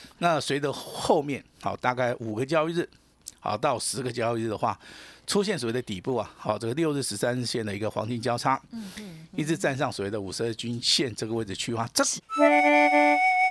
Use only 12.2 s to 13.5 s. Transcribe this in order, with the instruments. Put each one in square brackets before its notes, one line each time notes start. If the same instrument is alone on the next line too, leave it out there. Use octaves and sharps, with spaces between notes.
[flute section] E6
D4 E5
F#5
D4
F#5
D4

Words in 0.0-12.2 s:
那随着后面好大概五个交易日，好到十个交易日的话，出现所谓的底部啊，好这个六日十三日线的一个黄金交叉，嗯嗯，一直站上所谓的五十二均线这个位置去的话，这